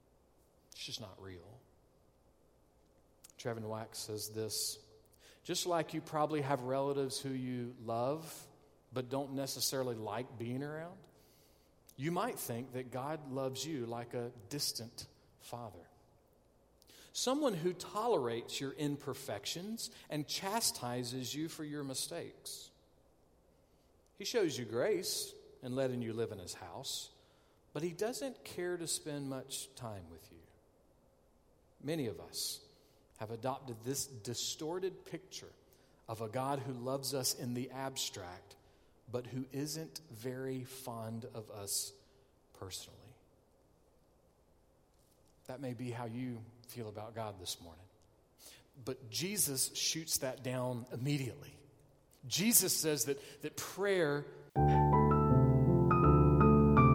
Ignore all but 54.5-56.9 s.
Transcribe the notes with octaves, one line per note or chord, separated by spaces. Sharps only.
D2 G5
A5
A3 B5
E6
C3
F3
D#6
D2 E6
A3 D#6
C3 D6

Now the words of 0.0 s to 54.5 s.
It's just not real. Trevin Wax says this just like you probably have relatives who you love but don't necessarily like being around, you might think that God loves you like a distant father. Someone who tolerates your imperfections and chastises you for your mistakes. He shows you grace in letting you live in his house, but he doesn't care to spend much time with you. Many of us have adopted this distorted picture of a God who loves us in the abstract, but who isn't very fond of us personally. That may be how you feel about God this morning. But Jesus shoots that down immediately. Jesus says that, that prayer